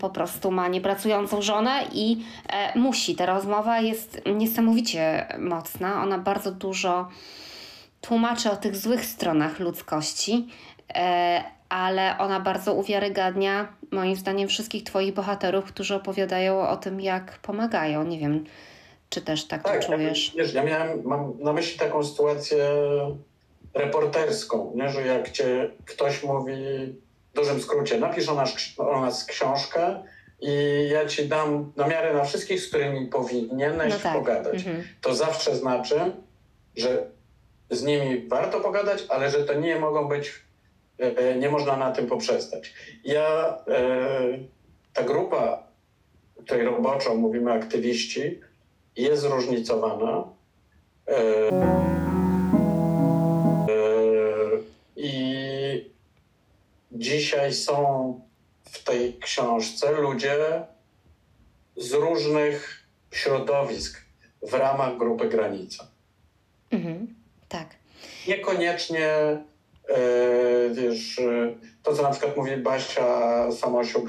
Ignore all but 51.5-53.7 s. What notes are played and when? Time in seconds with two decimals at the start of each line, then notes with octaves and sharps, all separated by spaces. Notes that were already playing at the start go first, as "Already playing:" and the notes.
Already playing: C#3 F#3
51.62 E2
52.07 F#3
52.53 E3 G#3
52.98 C#3
53.45 G#3